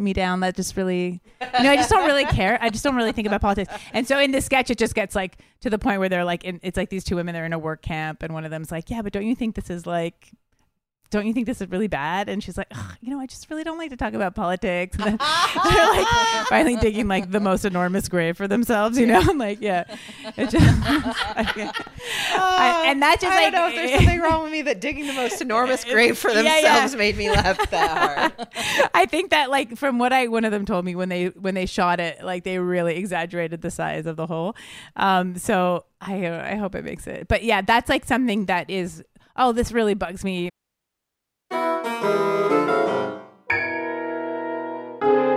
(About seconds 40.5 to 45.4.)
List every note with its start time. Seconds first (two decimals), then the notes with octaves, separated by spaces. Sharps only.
41.51 B3 E4 F#4
41.84 A#3
42.02 E3 G3 G#3
42.49 D3 F3 D4 A4
42.66 E2 A2 F#4 F5
42.86 G#2 C3 F#3 G3
43.50 B2 E4 A#4 G#6 C#7 D7
45.01 D3 C4 G#4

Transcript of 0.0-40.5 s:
me down?" That just really, you know, I just don't really care. I just don't really think about politics. And so in this sketch, it just gets like to the point where they're like, in, it's like these two women they're in a work camp, and one of them's like, "Yeah, but don't you think this is like don't you think this is really bad? And she's like, you know, I just really don't like to talk about politics. They're like finally digging like the most enormous grave for themselves, you know? I'm like, yeah. It just, I- and that just I like, don't know if there's something wrong with me that digging the most enormous grave for Yeah, themselves yeah. made me laugh that hard. I think that like from what I one of them told me when they when they shot it, like they really exaggerated the size of the hole. Um, so I I hope it makes it. But yeah, that's like something that is. Oh, this really bugs me.